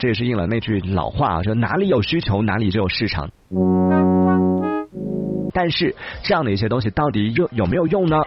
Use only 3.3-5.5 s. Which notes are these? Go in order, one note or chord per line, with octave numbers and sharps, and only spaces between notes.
F#2 F#3 C#4
D#4
F#4
D#4 G#4
G#1 G#2 F#3